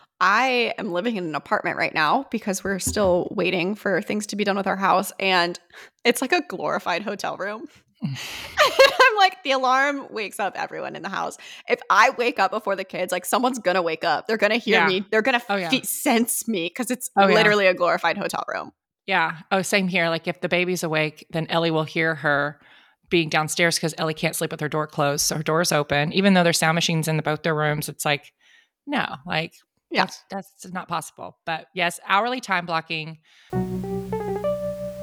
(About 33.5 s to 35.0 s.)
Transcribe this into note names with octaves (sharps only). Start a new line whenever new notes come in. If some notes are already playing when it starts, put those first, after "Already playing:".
C2 B2 F#3 F#4
G4
A4
G#4
G4
G#4
D5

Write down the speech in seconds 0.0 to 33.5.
I am living in an apartment right now because we're still waiting for things to be done with our house. And it's like a glorified hotel room. I'm like, the alarm wakes up everyone in the house. If I wake up before the kids, like someone's gonna wake up. They're gonna hear yeah. me. They're gonna oh, yeah. sense me because it's oh, literally yeah. a glorified hotel room. Yeah. Oh, same here. Like if the baby's awake, then Ellie will hear her being downstairs because Ellie can't sleep with her door closed. So her door's open. Even though there's sound machines in the, both their rooms, it's like, no, like yeah. that's, that's not possible. But yes, hourly time blocking